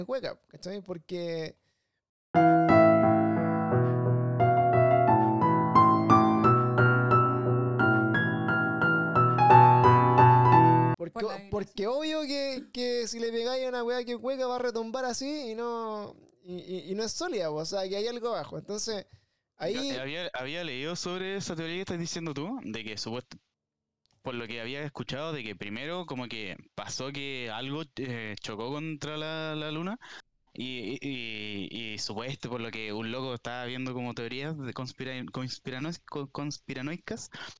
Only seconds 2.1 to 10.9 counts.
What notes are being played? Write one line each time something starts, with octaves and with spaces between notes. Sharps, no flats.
E3 F5
A2 E5
A2
E3
B2
B2
B2 F5
F5
B2 E5
F5
A2 A5
E3 B5
A2 C6
A2 D6
B2 E6
B2 F6
B2 E6
B2
A2 F6
E3 G#6
E3 F6
E3 F6
B2 E6
G#5
B2 A5
B2 B5
B2 A5
B5
E3 A5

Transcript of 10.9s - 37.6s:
porque, obvio que, si le pegáis a una weá que juega va a retumbar así y no, y, no es sólida, o sea, que hay algo abajo. Entonces, ahí... Había, leído sobre esa teoría que estás diciendo tú, de que supuesto, por lo que había escuchado, de que primero como que pasó que algo eh, chocó contra la, luna y, y, supuesto, por lo que un loco estaba viendo como teorías de conspiranoicas,